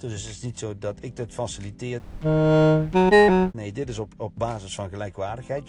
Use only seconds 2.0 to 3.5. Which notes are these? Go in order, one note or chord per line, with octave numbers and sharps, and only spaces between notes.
D#3
F#3
G#3
F#3